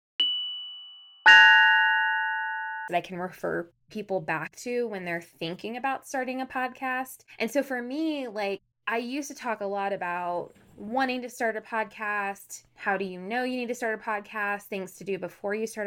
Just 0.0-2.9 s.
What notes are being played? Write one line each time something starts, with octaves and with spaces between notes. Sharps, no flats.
F#7
A5 F#6 G#6 A#6 F7